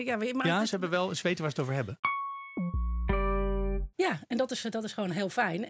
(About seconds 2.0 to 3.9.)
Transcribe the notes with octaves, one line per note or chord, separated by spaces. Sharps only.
C#6
F3
A#1
F#1 G3 D5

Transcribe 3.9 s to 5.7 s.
Ja, en dat is, dat is gewoon heel fijn.